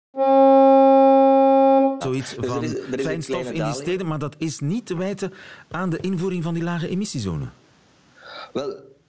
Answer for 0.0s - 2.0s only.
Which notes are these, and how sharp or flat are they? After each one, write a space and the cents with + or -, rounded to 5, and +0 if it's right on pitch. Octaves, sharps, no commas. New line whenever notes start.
C#4 -45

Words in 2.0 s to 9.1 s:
Zoiets dus van er is, er is fijnstof in die steden, maar dat is niet te wijten aan de invoering van die lage emissiezone. Wel,